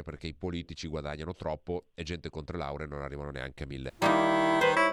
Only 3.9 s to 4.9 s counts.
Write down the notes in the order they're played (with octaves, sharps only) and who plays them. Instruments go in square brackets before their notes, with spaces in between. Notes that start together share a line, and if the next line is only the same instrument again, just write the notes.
[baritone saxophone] D#3 [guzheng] G3 A#3 D#4 [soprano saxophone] E4
[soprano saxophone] B4 [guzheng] C5
[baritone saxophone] E4 [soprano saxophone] C#5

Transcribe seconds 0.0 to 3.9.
perché i politici guadagnano troppo e gente con tre lauree non arrivano neanche a 1000